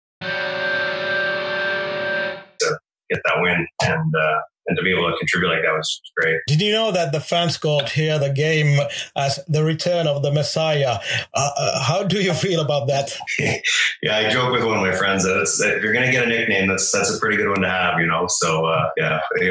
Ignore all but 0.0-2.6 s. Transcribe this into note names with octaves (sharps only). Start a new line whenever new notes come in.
F#3 G3